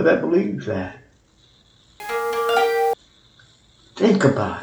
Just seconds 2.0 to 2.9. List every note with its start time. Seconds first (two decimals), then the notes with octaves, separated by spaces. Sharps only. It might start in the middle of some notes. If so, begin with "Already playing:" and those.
Already playing: G#4 G#5
2.09 A#3
2.33 A#3
2.49 F5
2.56 A#3 G4 G5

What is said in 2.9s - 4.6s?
think about